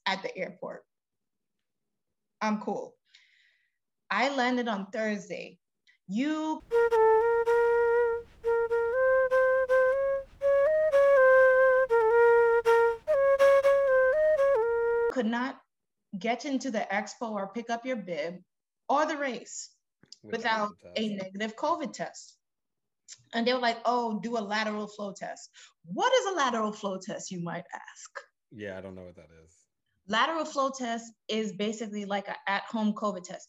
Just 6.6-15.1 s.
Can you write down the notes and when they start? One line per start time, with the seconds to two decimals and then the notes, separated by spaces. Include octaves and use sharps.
6.72 A#4
6.91 A#4
6.96 A4
7.21 A#4
7.46 A#4
8.45 A#4
8.70 A#4
8.93 C5
9.30 C5
9.68 C5
9.93 C#5
10.42 C#5
10.66 D#5
10.92 C#5
11.17 C5
11.90 A#4
12.01 A4
12.11 A#4
12.65 A#4
13.08 D#5
13.14 C#5
13.39 C#5
13.63 C#5
13.88 C5
14.13 D#5
14.37 C#5
14.55 A4
14.62 A#4